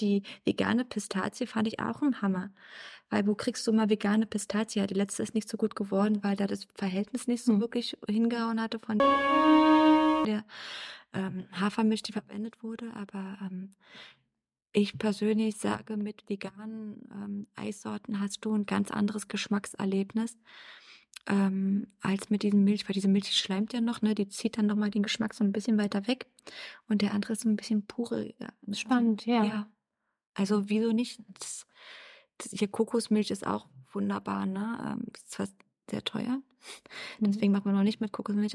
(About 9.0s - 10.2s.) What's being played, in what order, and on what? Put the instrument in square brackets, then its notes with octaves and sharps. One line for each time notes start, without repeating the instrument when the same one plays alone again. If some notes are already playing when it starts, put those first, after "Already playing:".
Already playing: [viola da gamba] C#4 [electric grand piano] C#5
[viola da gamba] D#4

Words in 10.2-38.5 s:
der ähm, Hafermilch, die verwendet wurde. Aber ähm, ich persönlich sage, mit veganen ähm, Eissorten hast du ein ganz anderes Geschmackserlebnis ähm, als mit diesem Milch, weil diese Milch schleimt ja noch, ne? Die zieht dann nochmal den Geschmack so ein bisschen weiter weg. Und der andere ist so ein bisschen pure. Ja, Spannend, ja. ja. Also wieso nicht? Das, das, hier Kokosmilch ist auch wunderbar, ne? Ähm, ist zwar sehr teuer. Mhm. Deswegen macht man noch nicht mit Kokosmilch,